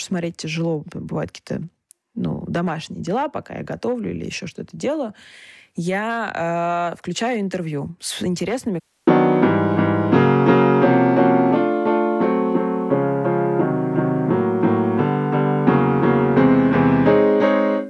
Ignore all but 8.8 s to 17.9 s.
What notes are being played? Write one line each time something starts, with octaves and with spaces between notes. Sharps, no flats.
D#3 F#3 B3 D4
G#2 E3 G3
G#2 E3 G3
C#3 F#3 A#3
C#3 F#3 A#3
C3 F3 A#3 C#4 F#4
C3 F3 A#3 C#4 F#4
A3 D4 F4
A3 D4 F4
F#3 A3 C4
F#3 A3 C4
C#3 F3 G#3 C#4 F4
C#3 F3 G#3 C#4 F4
C3 D#3 F#3
C3 D#3 F#3
A2 F#3 A#3
A2 F#3 A#3
D3 G3 B3
D3 G3 B3
E2 C#3 F#3 A#3
E2 C#3 F#3 A#3
E2 C3 E3 G#3 C4
E2 C3 E3 G#3 C4
G#3 C4 D#4 G#4 C#5
G#3 C4 D#4 G#4 C#5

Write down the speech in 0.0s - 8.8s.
что смотреть тяжело, бывают какие-то ну, домашние дела, пока я готовлю или еще что-то делаю я э, включаю интервью с интересными,